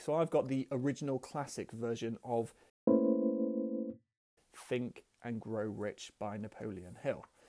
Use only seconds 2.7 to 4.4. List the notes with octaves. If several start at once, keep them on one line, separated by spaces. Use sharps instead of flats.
A3 A#3 C#4 E4 B4 C5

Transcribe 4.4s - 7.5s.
Think and Grow Rich by Napoleon Hill.